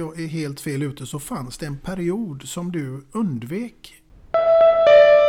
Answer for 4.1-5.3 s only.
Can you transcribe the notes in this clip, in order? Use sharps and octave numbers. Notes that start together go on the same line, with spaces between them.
E5
E5
D5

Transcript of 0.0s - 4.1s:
jag är helt fel ute så fanns det en period som du undvek